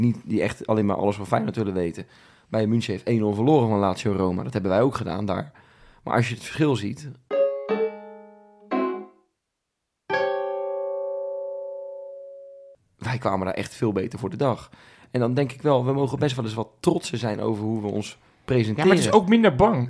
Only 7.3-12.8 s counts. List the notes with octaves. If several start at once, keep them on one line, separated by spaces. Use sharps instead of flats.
G#4 C#5
G#3 A4
G#3 C4 E4 F#4
G4 C5 C#5 A5